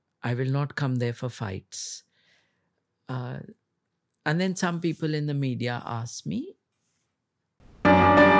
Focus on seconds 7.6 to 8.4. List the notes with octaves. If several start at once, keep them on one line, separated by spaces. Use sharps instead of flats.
F#2 D4 D5
F#2
G3 D4 D5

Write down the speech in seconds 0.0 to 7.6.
I will not come there for fights. Uh, and then some people in the media ask me,